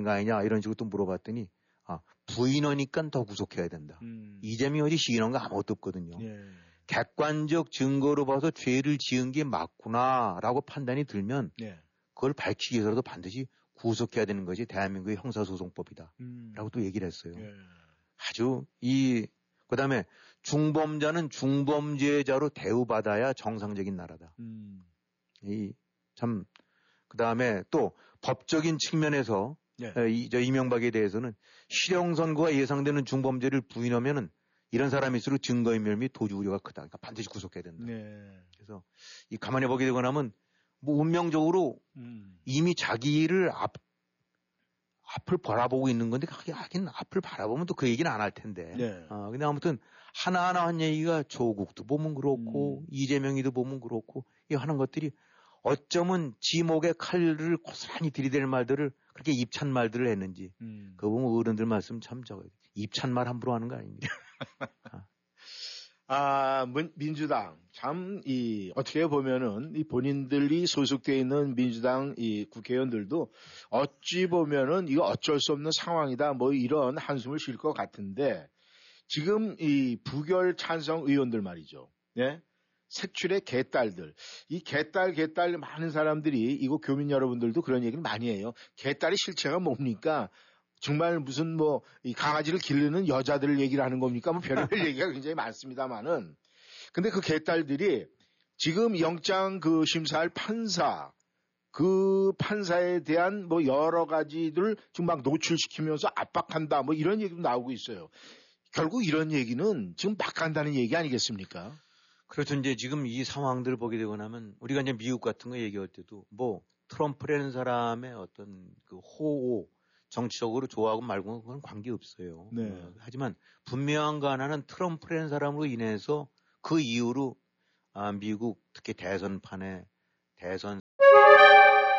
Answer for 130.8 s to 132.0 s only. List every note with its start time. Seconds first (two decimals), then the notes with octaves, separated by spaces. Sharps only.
131.01 C#5
131.13 G#4
131.25 D5
131.36 G5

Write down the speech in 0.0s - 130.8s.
거 아니냐 이런 식으로 또 물어봤더니 아, 부인하니까 더 구속해야 된다. 음. 이재명이 시인한 거 아무것도 없거든요. 예. 객관적 증거로 봐서 죄를 지은 게 맞구나라고 판단이 들면 네. 그걸 밝히기 위해서라도 반드시 구속해야 되는 것이 대한민국의 형사소송법이다. 음. 라고 또 얘기를 했어요. 예. 아주 이, 그 다음에 중범자는 중범죄자로 대우받아야 정상적인 나라다. 음. 이, 참, 그 다음에 또 법적인 측면에서 네. 에, 이, 저 이명박에 대해서는 실형 선고가 예상되는 중범죄를 부인하면은 이런 사람일수록 증거인멸 및 도주 우려가 크다. 그러니까 반드시 구속해야 된다. 네. 그래서 이 가만히 보게 되고 나면 뭐 운명적으로 음. 이미 자기를 앞, 앞을 바라보고 있는 건데, 하긴 앞을 바라보면 또그 얘기는 안할 텐데. 네. 어, 근데 아무튼 하나하나 한 얘기가 조국도 보면 그렇고, 음. 이재명이도 보면 그렇고, 이 하는 것들이 어쩌면 지목의 칼을 고스란히 들이댈 말들을 그렇게 입찬 말들을 했는지, 음. 그거 보면 어른들 말씀 참 저거, 입찬 말 함부로 하는 거 아닙니까? 아, 민- 민주당. 참, 이, 어떻게 보면은, 이 본인들이 소속되어 있는 민주당 이 국회의원들도 어찌 보면은 이거 어쩔 수 없는 상황이다. 뭐 이런 한숨을 쉴것 같은데, 지금 이 부결 찬성 의원들 말이죠. 예? 색출의 개딸들. 이 개딸, 개딸 많은 사람들이, 이거 교민 여러분들도 그런 얘기를 많이 해요. 개딸의 실체가 뭡니까? 정말 무슨 뭐, 이 강아지를 기르는 여자들 얘기를 하는 겁니까? 뭐 별의별 얘기가 굉장히 많습니다만은. 근데 그 개딸들이 지금 영장 그 심사할 판사, 그 판사에 대한 뭐 여러 가지들 지금 막 노출시키면서 압박한다 뭐 이런 얘기도 나오고 있어요. 결국 이런 얘기는 지금 막 간다는 얘기 아니겠습니까? 그렇죠. 이제 지금 이 상황들을 보게 되고 나면 우리가 이제 미국 같은 거 얘기할 때도 뭐 트럼프라는 사람의 어떤 그 호호 정치적으로 좋아하고 말고 그건 관계 없어요. 네. 어, 하지만 분명한 거 하나는 트럼프라는 사람으로 인해서 그 이후로 아, 미국 특히 대선판에 대선